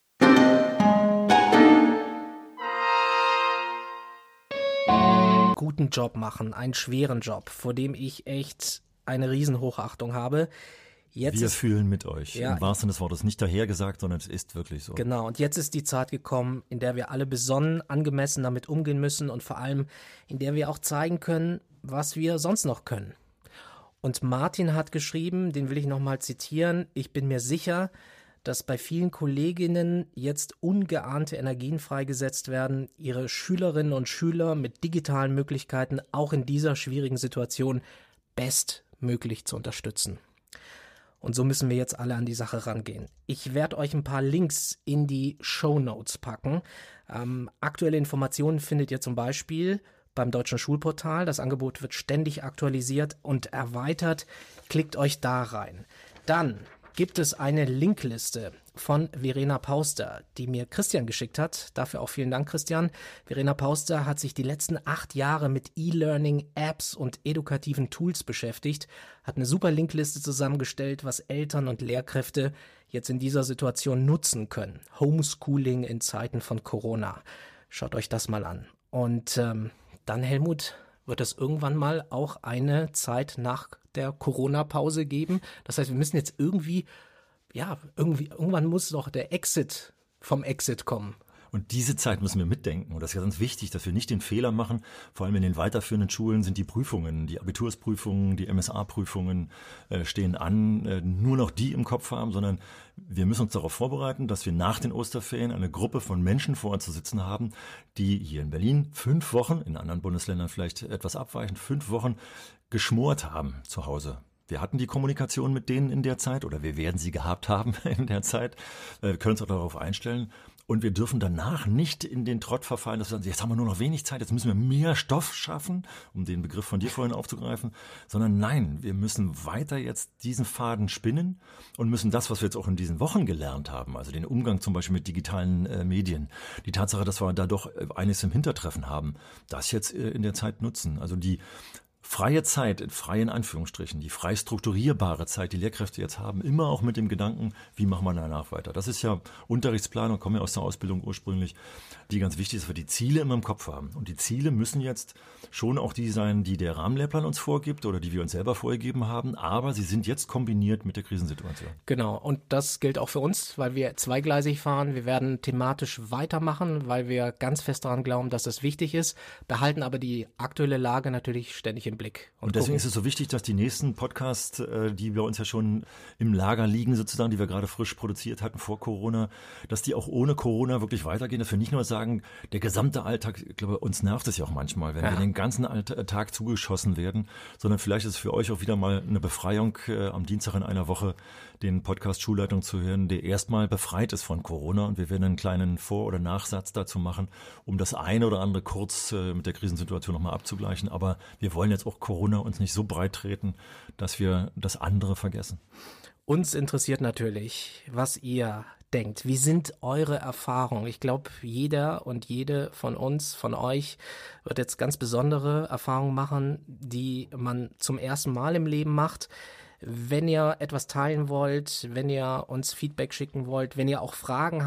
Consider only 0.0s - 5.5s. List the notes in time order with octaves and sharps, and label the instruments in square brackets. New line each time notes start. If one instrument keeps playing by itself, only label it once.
[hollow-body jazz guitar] C4 D4 G4 C5
D#5
G#3
F#5 G#5 A#5
A#3 D4 D#4 A4
[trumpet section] A#3 F4 A4 C5 A#5 D#6
[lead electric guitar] C#5
[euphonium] A2 [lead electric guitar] F#3 [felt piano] F#5 [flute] C6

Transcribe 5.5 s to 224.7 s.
guten Job machen, einen schweren Job, vor dem ich echt eine Riesenhochachtung habe. Jetzt wir ist, fühlen mit euch. Ja, Im wahrsten Sinne des Wortes. Nicht dahergesagt, sondern es ist wirklich so. Genau. Und jetzt ist die Zeit gekommen, in der wir alle besonnen, angemessen damit umgehen müssen und vor allem, in der wir auch zeigen können, was wir sonst noch können. Und Martin hat geschrieben, den will ich nochmal zitieren, ich bin mir sicher, dass bei vielen Kolleginnen jetzt ungeahnte Energien freigesetzt werden, ihre Schülerinnen und Schüler mit digitalen Möglichkeiten auch in dieser schwierigen Situation bestmöglich zu unterstützen. Und so müssen wir jetzt alle an die Sache rangehen. Ich werde euch ein paar Links in die Show Notes packen. Ähm, aktuelle Informationen findet ihr zum Beispiel beim Deutschen Schulportal. Das Angebot wird ständig aktualisiert und erweitert. Klickt euch da rein. Dann gibt es eine Linkliste von Verena Pauster, die mir Christian geschickt hat. Dafür auch vielen Dank, Christian. Verena Pauster hat sich die letzten acht Jahre mit E-Learning, Apps und edukativen Tools beschäftigt, hat eine super Linkliste zusammengestellt, was Eltern und Lehrkräfte jetzt in dieser Situation nutzen können. Homeschooling in Zeiten von Corona. Schaut euch das mal an. Und ähm, dann, Helmut, wird es irgendwann mal auch eine Zeit nach der Corona-Pause geben. Das heißt, wir müssen jetzt irgendwie, ja, irgendwie, irgendwann muss doch der Exit vom Exit kommen. Und diese Zeit müssen wir mitdenken. Und das ist ganz wichtig, dass wir nicht den Fehler machen. Vor allem in den weiterführenden Schulen sind die Prüfungen, die Abitursprüfungen, die MSA-Prüfungen äh, stehen an, äh, nur noch die im Kopf haben, sondern wir müssen uns darauf vorbereiten, dass wir nach den Osterferien eine Gruppe von Menschen vor uns zu sitzen haben, die hier in Berlin fünf Wochen, in anderen Bundesländern vielleicht etwas abweichend, fünf Wochen geschmort haben zu Hause wir hatten die Kommunikation mit denen in der Zeit oder wir werden sie gehabt haben in der Zeit. Wir können uns auch darauf einstellen. Und wir dürfen danach nicht in den Trott verfallen, dass wir sagen, jetzt haben wir nur noch wenig Zeit, jetzt müssen wir mehr Stoff schaffen, um den Begriff von dir vorhin aufzugreifen, sondern nein, wir müssen weiter jetzt diesen Faden spinnen und müssen das, was wir jetzt auch in diesen Wochen gelernt haben, also den Umgang zum Beispiel mit digitalen äh, Medien, die Tatsache, dass wir da doch äh, eines im Hintertreffen haben, das jetzt äh, in der Zeit nutzen. Also die freie Zeit, in freien Anführungsstrichen, die frei strukturierbare Zeit, die Lehrkräfte jetzt haben, immer auch mit dem Gedanken, wie machen wir danach weiter. Das ist ja Unterrichtsplanung, komme ja aus der Ausbildung ursprünglich, die ganz wichtig ist, dass wir die Ziele immer im Kopf haben. Und die Ziele müssen jetzt schon auch die sein, die der Rahmenlehrplan uns vorgibt oder die wir uns selber vorgegeben haben, aber sie sind jetzt kombiniert mit der Krisensituation. Genau, und das gilt auch für uns, weil wir zweigleisig fahren. Wir werden thematisch weitermachen, weil wir ganz fest daran glauben, dass das wichtig ist, behalten aber die aktuelle Lage natürlich ständig im Blick. Und, und deswegen gucken. ist es so wichtig, dass die nächsten Podcasts, äh, die bei uns ja schon im Lager liegen, sozusagen, die wir gerade frisch produziert hatten vor Corona, dass die auch ohne Corona wirklich weitergehen, dass wir nicht nur sagen, der gesamte Alltag, ich glaube, uns nervt es ja auch manchmal, wenn ja. wir den ganzen Tag zugeschossen werden, sondern vielleicht ist es für euch auch wieder mal eine Befreiung, äh, am Dienstag in einer Woche den Podcast Schulleitung zu hören, der erstmal befreit ist von Corona und wir werden einen kleinen Vor- oder Nachsatz dazu machen, um das eine oder andere kurz äh, mit der Krisensituation nochmal abzugleichen. Aber wir wollen jetzt auch Corona uns nicht so breit treten, dass wir das andere vergessen. Uns interessiert natürlich, was ihr denkt. Wie sind eure Erfahrungen? Ich glaube, jeder und jede von uns, von euch, wird jetzt ganz besondere Erfahrungen machen, die man zum ersten Mal im Leben macht. Wenn ihr etwas teilen wollt, wenn ihr uns Feedback schicken wollt, wenn ihr auch Fragen